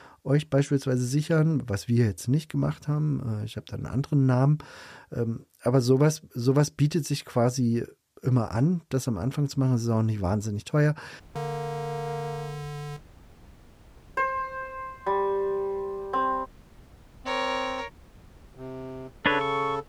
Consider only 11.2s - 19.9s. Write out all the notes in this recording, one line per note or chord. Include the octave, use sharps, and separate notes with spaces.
D3 A#3
C5
G3
C4
C4 A#4 C#5
C3
C#3 D4 A4 B4 C#5
C#6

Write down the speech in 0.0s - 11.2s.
euch beispielsweise sichern, was wir jetzt nicht gemacht haben. Äh, ich habe da einen anderen Namen. Ähm, aber sowas, sowas bietet sich quasi immer an, das am Anfang zu machen. Das ist auch nicht wahnsinnig teuer.